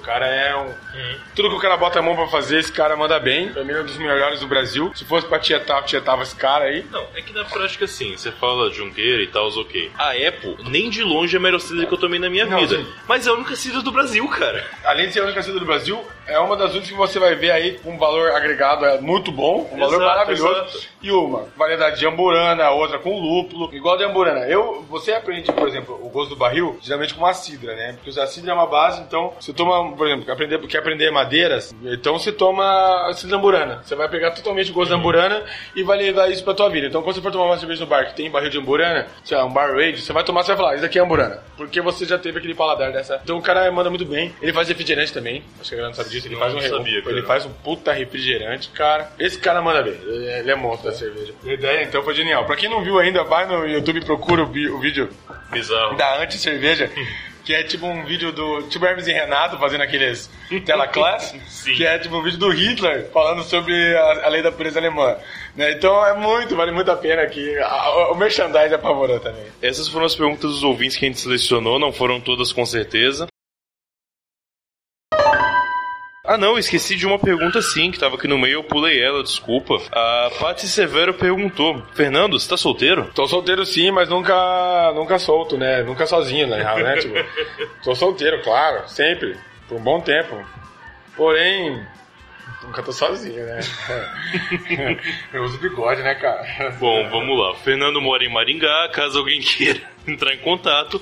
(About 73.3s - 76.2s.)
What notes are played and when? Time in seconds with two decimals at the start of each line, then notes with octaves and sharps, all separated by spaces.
75.12 D#5
75.19 D5
75.26 A5
75.33 G6
75.40 B5